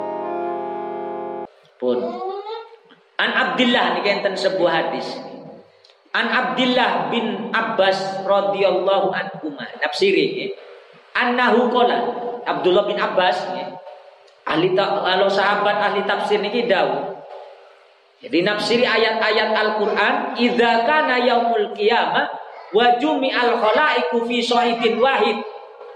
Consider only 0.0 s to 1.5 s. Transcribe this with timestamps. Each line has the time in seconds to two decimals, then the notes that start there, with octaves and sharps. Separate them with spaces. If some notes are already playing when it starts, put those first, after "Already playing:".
Already playing: C3 F3 G#3 D#4
0.18 F4